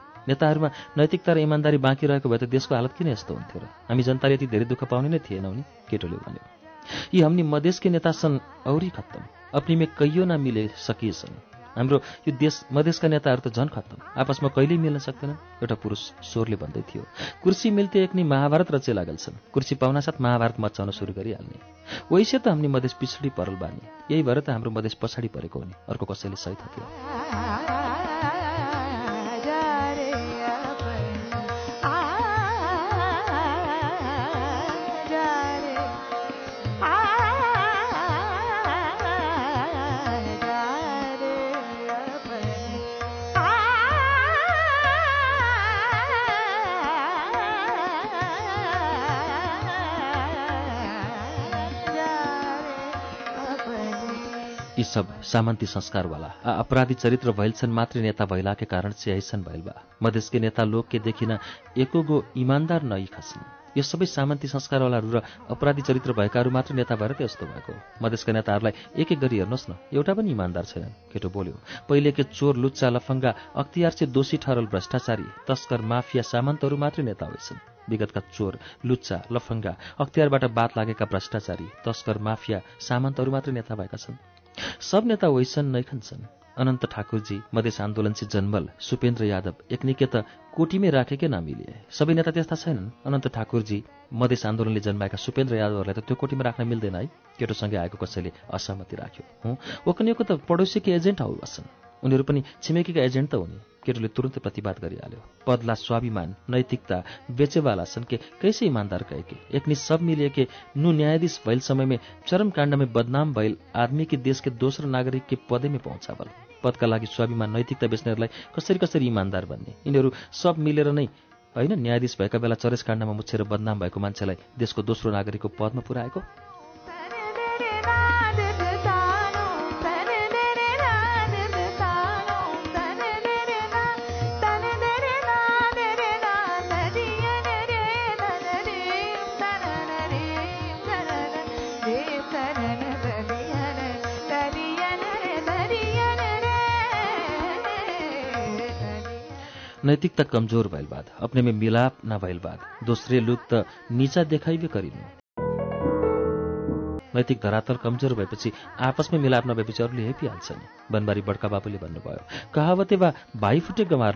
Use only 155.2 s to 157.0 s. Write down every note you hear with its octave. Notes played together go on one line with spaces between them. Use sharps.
E1 B4
C#5
C#5
D#2 D#3 B4
A4
A4
E1
D#2 D#3